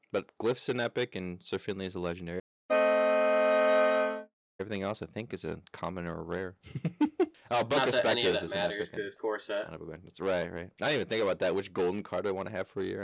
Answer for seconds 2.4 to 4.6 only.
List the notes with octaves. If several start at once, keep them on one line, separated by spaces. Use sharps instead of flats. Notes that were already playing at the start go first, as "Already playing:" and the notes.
A3 C4 D#5